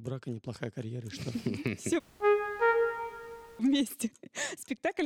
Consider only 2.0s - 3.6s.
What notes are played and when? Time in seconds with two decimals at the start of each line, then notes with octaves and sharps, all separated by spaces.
2.22 G#4
2.61 A#4